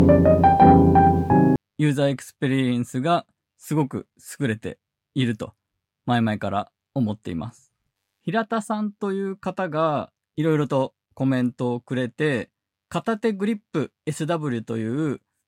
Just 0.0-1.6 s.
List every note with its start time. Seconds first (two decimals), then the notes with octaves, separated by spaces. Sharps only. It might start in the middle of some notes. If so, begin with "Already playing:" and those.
Already playing: F2 C#3 E3 G3 B3
0.09 D5
0.25 D#5
0.44 G5
0.60 F2 C#3 E3 G3 B3 G5
0.95 G5
1.30 C3 D#3 F#3 G#5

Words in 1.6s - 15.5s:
ユーザーエクスペリエンスがすごく優れていると前々から思っています。平田さんという方がいろいろとコメントをくれて、片手グリップ SW という